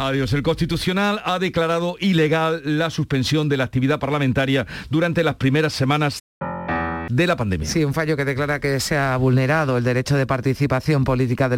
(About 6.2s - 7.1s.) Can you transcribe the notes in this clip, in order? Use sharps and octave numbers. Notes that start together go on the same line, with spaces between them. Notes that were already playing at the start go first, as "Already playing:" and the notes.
F1
E2